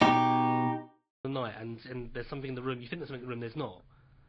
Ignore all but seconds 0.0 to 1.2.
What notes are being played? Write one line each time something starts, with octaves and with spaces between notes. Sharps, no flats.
B2 D#4 G4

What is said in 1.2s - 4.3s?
of the night and and there's something in the room, you think there's something in the room, there's not.